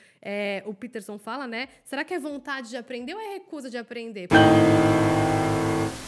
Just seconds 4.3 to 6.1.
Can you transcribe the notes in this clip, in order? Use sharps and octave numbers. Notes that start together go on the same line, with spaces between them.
G#1 A2 D#4 G5 G6 F#7